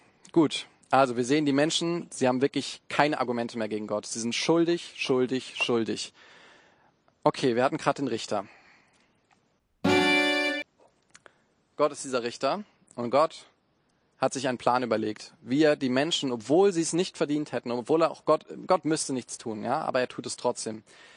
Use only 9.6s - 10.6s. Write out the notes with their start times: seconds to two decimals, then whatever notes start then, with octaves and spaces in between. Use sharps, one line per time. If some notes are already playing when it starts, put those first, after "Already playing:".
9.84 C#4 D4 F#4 D5